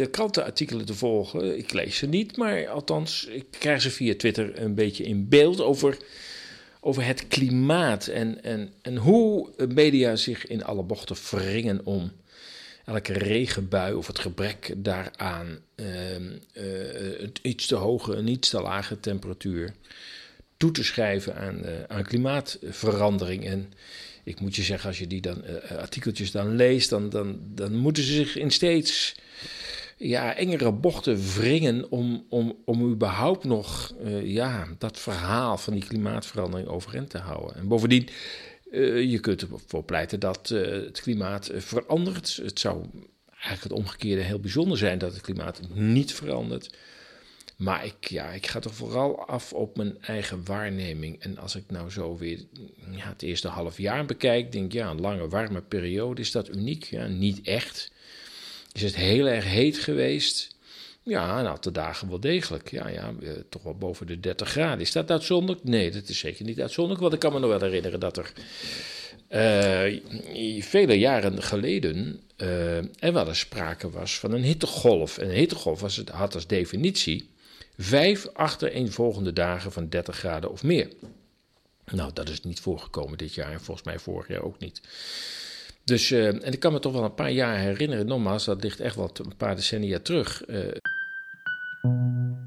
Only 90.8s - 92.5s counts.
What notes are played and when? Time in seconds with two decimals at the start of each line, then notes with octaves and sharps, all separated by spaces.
90.85 G6
91.46 F#6
91.84 B2